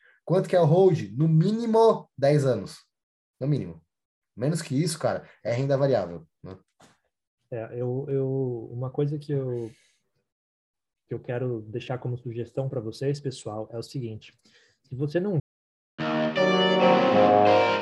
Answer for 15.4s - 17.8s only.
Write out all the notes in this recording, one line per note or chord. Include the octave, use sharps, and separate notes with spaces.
D#2
D#2 F#3 C#4 D5
C2 A#2 C4
G#2
A#2 A#4 C5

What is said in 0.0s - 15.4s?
Quanto que é o hold? No mínimo 10 anos. No mínimo. Menos que isso, cara, é renda variável. É, eu, eu, uma coisa que eu, que eu quero deixar como sugestão para vocês, pessoal, é o seguinte: se você não